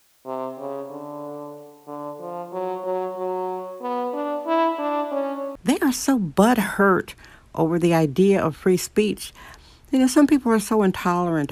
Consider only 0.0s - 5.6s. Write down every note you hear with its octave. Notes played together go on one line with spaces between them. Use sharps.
C3
C#3
D3
D3
F3
F#3
F#3
F#3
B3
D4
E4
D4
C#4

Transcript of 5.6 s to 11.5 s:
They are so butthurt over the idea of free speech. You know, some people are so intolerant.